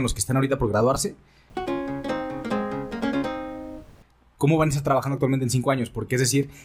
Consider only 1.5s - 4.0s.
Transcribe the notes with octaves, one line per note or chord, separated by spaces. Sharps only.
F#4
D#2 C#4 F4
C#3
C#4
D#2 C4 D#4
C#3
A#3
F#2 G#3 C4
C#3
F#2 A#3
A#3 C#4
C#3 C#4 F4
C4 D#4